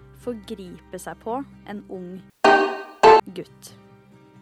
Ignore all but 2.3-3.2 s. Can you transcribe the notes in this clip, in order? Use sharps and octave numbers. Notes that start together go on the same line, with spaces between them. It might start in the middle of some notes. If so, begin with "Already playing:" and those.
D#4 G4
F4 A4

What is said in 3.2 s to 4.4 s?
gutt.